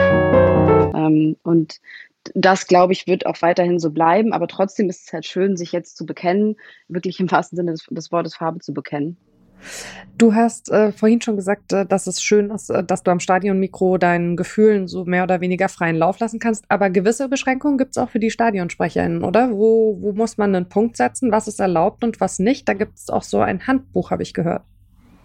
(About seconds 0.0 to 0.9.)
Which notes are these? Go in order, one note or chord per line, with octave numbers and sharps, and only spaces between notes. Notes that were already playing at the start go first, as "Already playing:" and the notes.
Already playing: F#2 C#5
D#3 F#3
F#2 C5
C5
D#3 F#3
A4